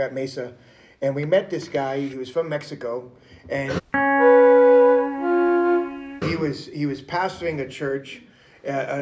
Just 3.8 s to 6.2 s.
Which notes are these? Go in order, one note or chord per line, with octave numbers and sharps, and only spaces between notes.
C#4
B4
F4